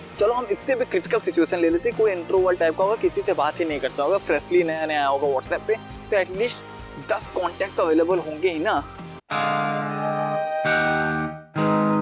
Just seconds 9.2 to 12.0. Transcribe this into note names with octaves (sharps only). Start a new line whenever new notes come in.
D3 G#3 F5
D#5 G5
D#2 G4 F#5
D#3 G#3 D#4 B4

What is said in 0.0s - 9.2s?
चलो, हम इससे भी क्रिटिकल सिचुएशन ले लेते कोई इंट्रोवर्ल टाइप का होगा, किसी से बात ही नहीं करता होगा। फ्रेशली नया नया होगा व्हाट्सएप पे तो एटलीस्ट दस कॉन्टैक्ट तो अवेलेबल होंगे ही ना।